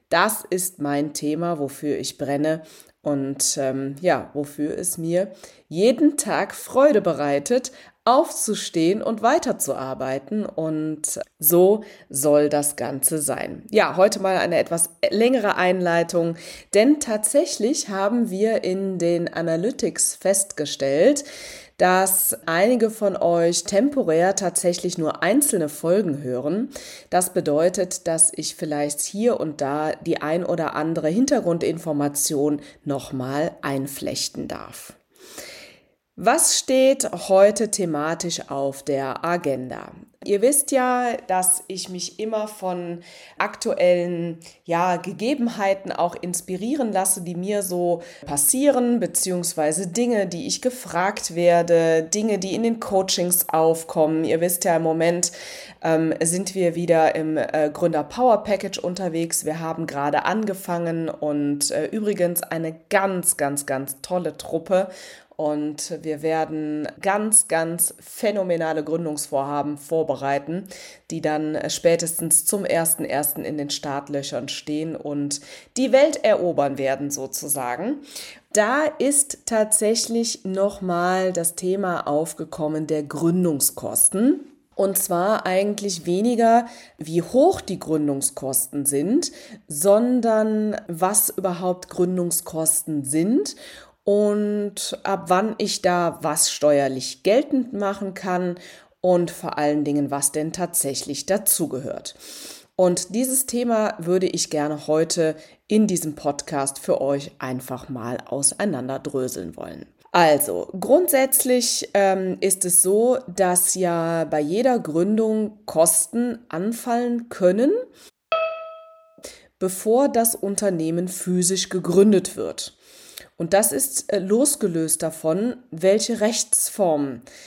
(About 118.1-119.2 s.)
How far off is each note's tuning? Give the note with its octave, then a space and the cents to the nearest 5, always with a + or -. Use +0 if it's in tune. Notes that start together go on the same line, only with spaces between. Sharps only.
E5 -30